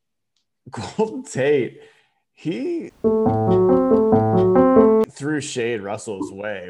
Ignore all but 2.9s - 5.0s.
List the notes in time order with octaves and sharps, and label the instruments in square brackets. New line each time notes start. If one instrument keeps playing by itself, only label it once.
[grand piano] A3
A2
F#3
C4
A3
A2
F#3
C4
A3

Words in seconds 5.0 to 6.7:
threw shade Russell's way